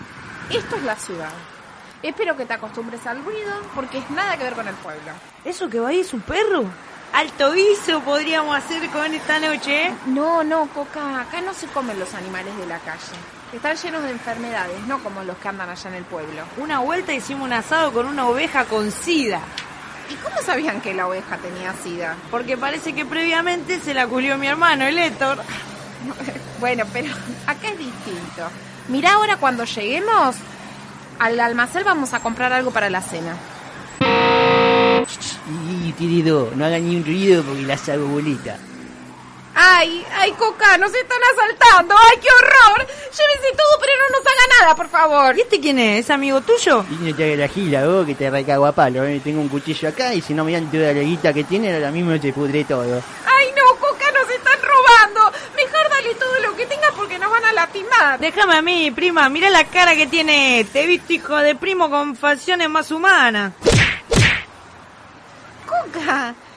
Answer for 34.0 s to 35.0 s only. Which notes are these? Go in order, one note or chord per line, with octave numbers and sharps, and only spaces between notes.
C4 A#4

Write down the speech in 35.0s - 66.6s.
Y querido, no haga ni un ruido porque la hago bolita. ¡Ay! ¡Ay, Coca! ¡Nos están asaltando! ¡Ay, qué horror! Llévese todo, pero no nos haga nada, por favor. ¿Y este quién es? ¿Amigo tuyo? Y te haga la gila, vos, que te recago a palo. Eh. Tengo un cuchillo acá y si no me dan toda la guita que tiene, ahora mismo te pudré todo. Lastimar. Déjame a mí, prima. Mira la cara que tiene. Te he visto, hijo de primo, con facciones más humanas. Coca,